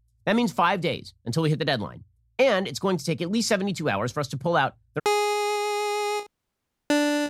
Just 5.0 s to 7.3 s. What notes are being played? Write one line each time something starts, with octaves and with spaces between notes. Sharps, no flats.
G#4
D4